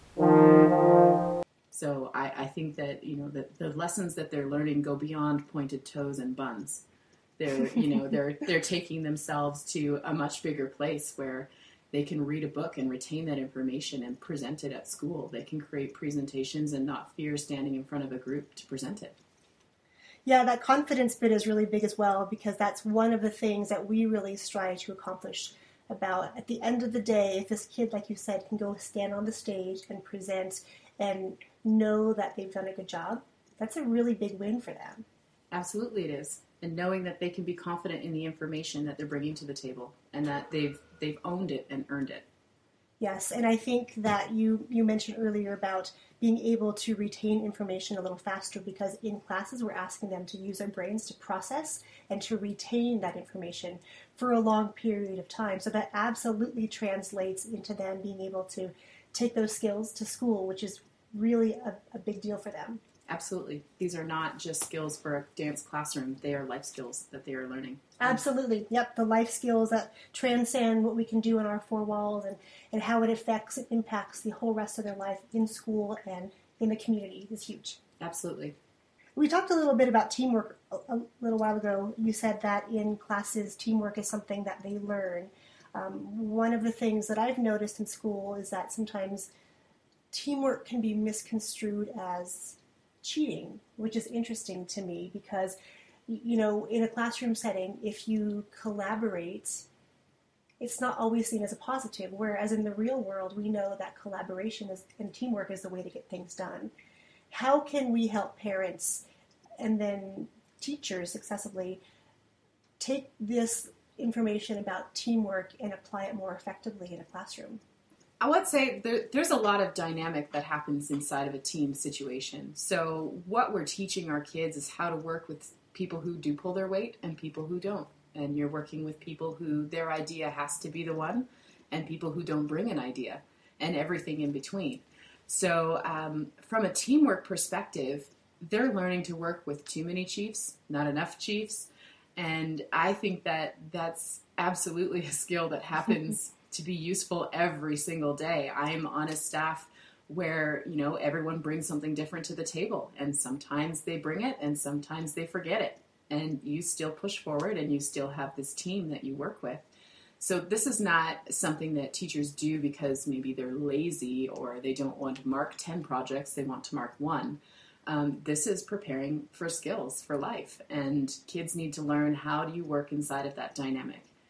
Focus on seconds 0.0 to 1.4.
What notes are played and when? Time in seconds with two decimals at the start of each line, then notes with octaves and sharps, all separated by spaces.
0.19 D#3 F3
0.68 D#3 F3